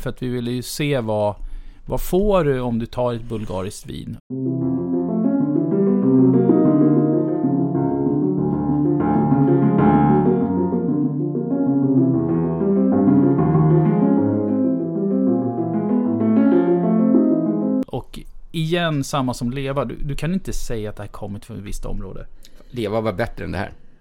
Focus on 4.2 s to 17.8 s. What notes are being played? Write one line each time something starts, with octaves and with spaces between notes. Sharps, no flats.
C3
E3
F2
F2
F3
A3
C#4
D3
E3
G3
B3
C3
F#3
A#3
D#4
D3
A#3
D#4
F3
F3
C#3
E3
C#2
C#2
D3
F#3
D2
D2
D3
F3
D2
D2
C#3
F3
G#3
D2
D3
F#3
A#3
F#2
F3
A#3
D3
D3
F3
A#3
C#4
C#3
C3
E3
E2
E2
E3
G3
C4
G2
C#3
F3
D#2
D#2
F3
G#3
C#4
G#2
G#3
C4
E3
E3
G3
C4
A#2
A#2
E3
G#3
B3
A2
A3
C#4
F3
F3
A3
C4
D#4
E3
G#3
C4